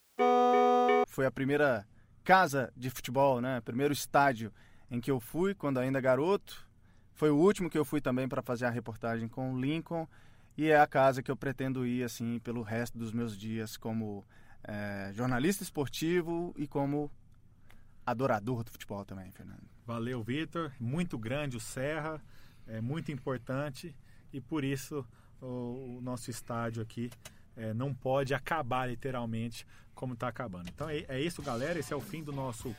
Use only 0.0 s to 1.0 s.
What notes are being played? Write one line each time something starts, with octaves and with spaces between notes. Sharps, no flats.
B3 G#4
G#4
G#4